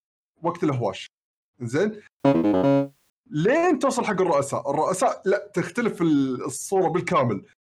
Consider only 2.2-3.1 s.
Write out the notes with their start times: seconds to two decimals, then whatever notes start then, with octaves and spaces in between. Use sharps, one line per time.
2.24 C#3
2.34 E2
2.44 G#2
2.53 F#2
2.63 C#3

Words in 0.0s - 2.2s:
وقت الهواش. زين؟